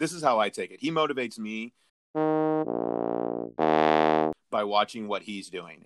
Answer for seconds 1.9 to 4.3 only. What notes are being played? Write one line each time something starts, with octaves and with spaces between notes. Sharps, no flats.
D#3
A#1
D#2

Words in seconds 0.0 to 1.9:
This is how I take it. He motivates me